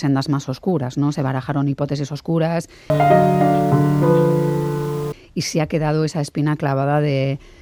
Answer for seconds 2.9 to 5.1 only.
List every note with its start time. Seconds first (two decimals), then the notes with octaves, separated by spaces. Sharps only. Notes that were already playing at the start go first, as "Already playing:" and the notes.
Already playing: D3 D#5
3.00 F5
3.10 F#3 D#5
3.41 D4 F5
3.72 D3
4.02 F3 B4